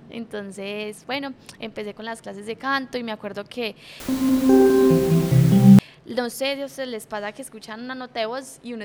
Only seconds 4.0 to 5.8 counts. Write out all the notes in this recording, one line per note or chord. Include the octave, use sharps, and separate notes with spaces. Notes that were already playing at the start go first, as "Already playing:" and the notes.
C4
C4
G4
C4
E3
E3
C3
G3